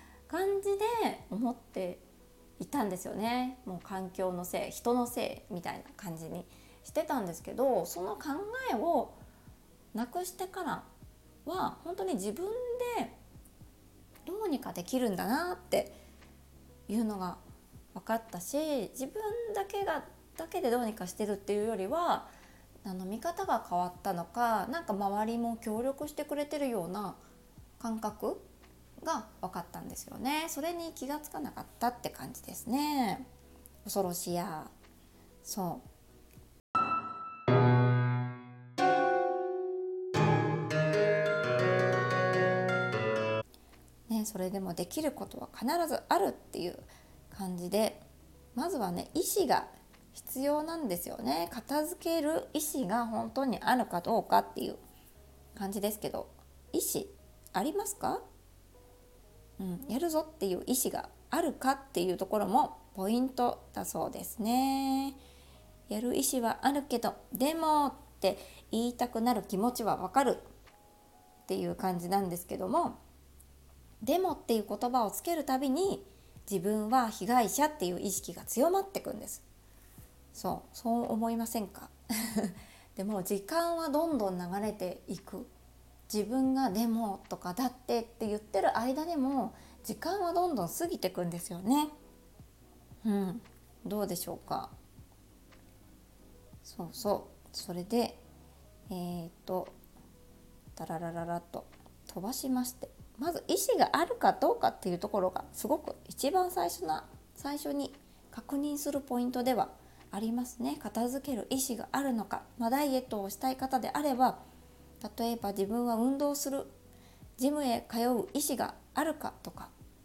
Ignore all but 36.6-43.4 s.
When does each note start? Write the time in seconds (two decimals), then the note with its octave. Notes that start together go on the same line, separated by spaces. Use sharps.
36.75 E6
37.48 B2
38.78 F4 F#4 C5 G5
40.14 A#2 D#3 G#3
40.70 D#3
40.93 G#3
41.26 F5
41.43 B2
41.59 F#3
41.79 G4
41.92 F#4
42.10 F#3
42.33 F#3
42.68 F5
42.92 A2
43.16 E4